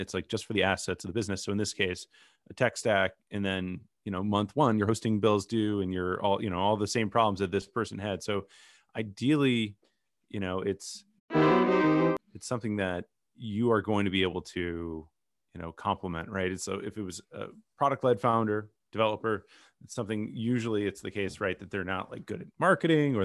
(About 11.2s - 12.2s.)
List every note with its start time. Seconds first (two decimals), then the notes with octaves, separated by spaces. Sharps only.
11.34 D#3 B3 E4 G4 C5
11.51 F#3
11.66 F#3 C4 D#4 G4 C5
11.83 D#3
11.99 E3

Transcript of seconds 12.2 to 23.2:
it's something that you are going to be able to you know complement right? So if it was a product led founder developer it's something usually it's the case right that they're not like good at marketing or